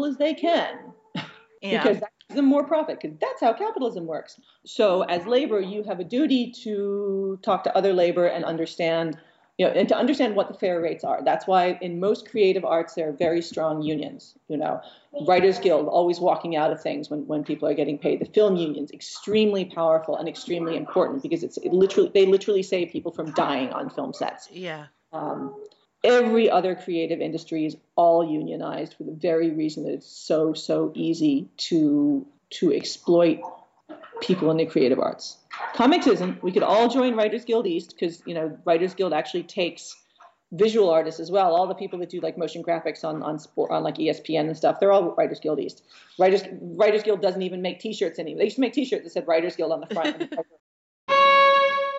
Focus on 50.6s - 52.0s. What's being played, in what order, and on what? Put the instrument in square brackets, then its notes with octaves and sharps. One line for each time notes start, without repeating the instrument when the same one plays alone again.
[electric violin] C#5